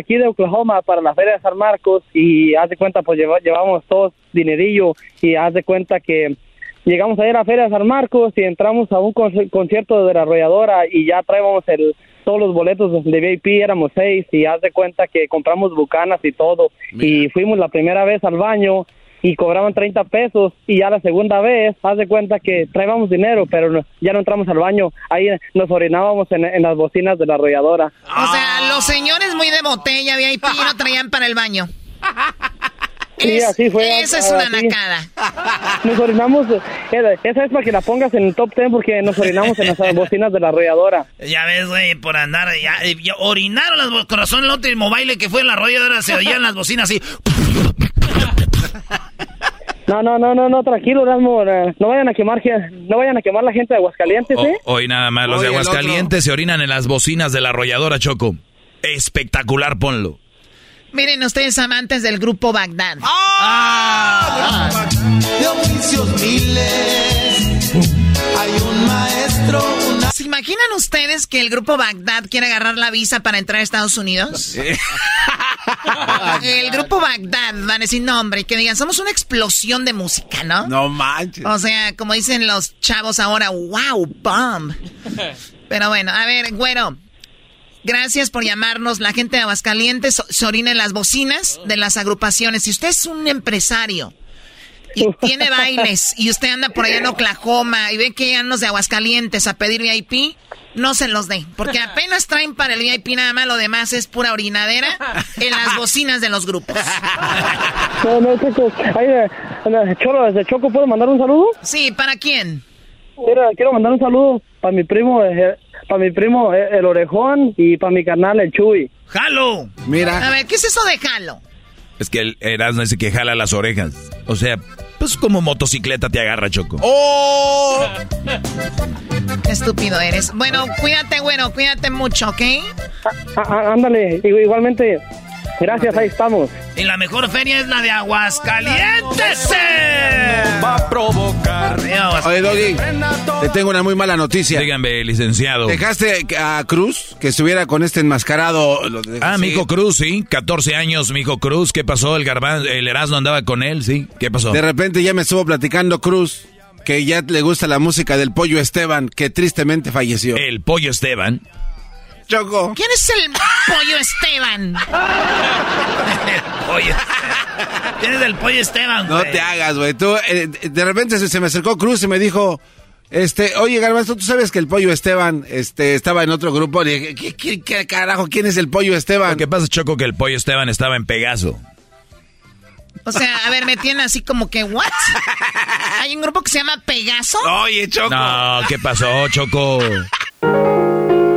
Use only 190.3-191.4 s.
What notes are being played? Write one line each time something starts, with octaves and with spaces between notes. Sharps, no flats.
D#3 G#3 A#4
C#5
G#4
F4
F4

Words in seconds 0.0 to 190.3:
aquí de Oklahoma para la Feria de San Marcos y haz de cuenta, pues lleva- llevamos todos dinerillo y haz de cuenta que llegamos a ir a la Feria de San Marcos y entramos a un conci- concierto de la arrolladora y ya traíamos el, todos los boletos de VIP, éramos seis y haz de cuenta que compramos bucanas y todo y fuimos la primera vez al baño y cobraban 30 pesos y ya la segunda vez, haz de cuenta que traíamos dinero, pero no- ya no entramos al baño, ahí nos orinábamos en, en las bocinas de la arrolladora. O sea, los señores muy de botella VIP no traían para el baño. Sí, Es- así fue. Esa es una así. nacada. Nos orinamos, eh, esa es para que la pongas en el top 10 porque nos orinamos en las bocinas de la arrolladora. Ya ves, güey, por andar, ya, eh, ya orinaron las bo- con razón el último baile que fue en la arrolladora, se oían las bocinas así. No, no, no, no, no, tranquilo, Erasmo, eh, no vayan a quemar, no vayan a quemar la gente de Aguascalientes, ¿eh? Hoy nada más, los de Oye, Aguascalientes se orinan en las bocinas de la arrolladora, Choco. Espectacular, ponlo. Miren ustedes amantes del grupo Bagdad. De oficios miles. Hay un maestro, una. ¿Se imaginan ustedes que el grupo Bagdad quiere agarrar la visa para entrar a Estados Unidos? el grupo Bagdad van a decir nombre, que digan, somos una explosión de música, ¿no? No manches. O sea, como dicen los chavos ahora, wow, bomb. Pero bueno, a ver, güero. Gracias por llamarnos. La gente de Aguascalientes se orina en las bocinas de las agrupaciones. Si usted es un empresario y tiene bailes y usted anda por allá en Oklahoma y ve que llegan los de Aguascalientes a pedir VIP, no se los dé. Porque apenas traen para el VIP nada más, lo demás es pura orinadera en las bocinas de los grupos. No, no, Choco, ahí, Cholo, desde Choco, ¿puedo mandar un saludo? Sí, ¿para quién? Mira, quiero mandar un saludo para mi primo, eh, para mi primo eh, el Orejón y para mi carnal el Chuy. ¡Jalo! Mira. A ver, ¿qué es eso de jalo? Es que el Erasmo dice que jala las orejas. O sea, pues como motocicleta te agarra, Choco. ¡Oh! Estúpido eres. Bueno, cuídate, güero, cuídate mucho, ¿ok? Ah, ah, ándale, igualmente, gracias, ahí estamos. Y la mejor feria es la de Aguascalientes. Va a provocar. Oye, Doggy, te tengo una muy mala noticia. Díganme, licenciado. ¿Dejaste a Cruz que estuviera con este enmascarado? Ah, sí. mi hijo Cruz, sí. 14 años, mi hijo Cruz. ¿Qué pasó? El garbán, el Erasmo andaba con él, sí. ¿Qué pasó? De repente ya me estuvo platicando Cruz que ya le gusta la música del Pollo Esteban, que tristemente falleció. El pollo Esteban. Choco. ¿Quién es el pollo Esteban? Oye, tienes el pollo Esteban, No te hagas, güey. Tú, eh, de repente se, se me acercó Cruz y me dijo, este, oye, Garbanzo, ¿tú sabes que el Pollo Esteban este, estaba en otro grupo? Le dije, ¿qué, qué- qué carajo? ¿Quién es el Pollo Esteban? Lo que pasa, Choco, que el pollo Esteban estaba en Pegaso. O sea, a ver, me tienen así como que, ¿what? ¿Hay un grupo que se llama Pegaso? Oye, Choco. No, ¿qué pasó, Choco?